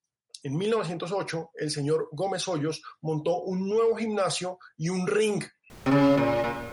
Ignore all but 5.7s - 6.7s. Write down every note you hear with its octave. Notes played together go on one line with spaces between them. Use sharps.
C3
C#3
A#2
A#2